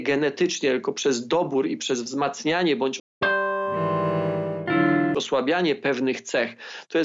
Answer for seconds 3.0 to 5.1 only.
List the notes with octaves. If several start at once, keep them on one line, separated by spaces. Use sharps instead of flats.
G3 C5
G#2 D#3 E3
D3 F#3 E4 F4